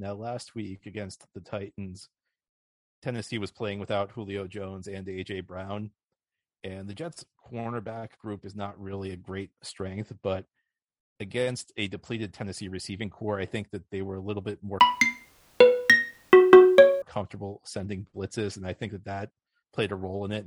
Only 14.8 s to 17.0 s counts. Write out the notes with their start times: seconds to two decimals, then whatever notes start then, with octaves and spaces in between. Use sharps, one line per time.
14.81 B5
15.01 C7
15.60 B4
15.90 A#6
16.33 F#4
16.53 F#4
16.78 C#5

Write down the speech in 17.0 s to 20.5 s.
comfortable sending blitzes, and I think that that played a role in it.